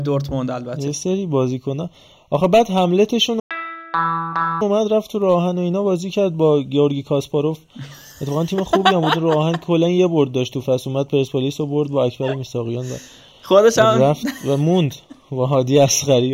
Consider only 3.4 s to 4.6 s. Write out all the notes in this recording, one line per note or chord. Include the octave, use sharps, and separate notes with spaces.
E4
E3
E3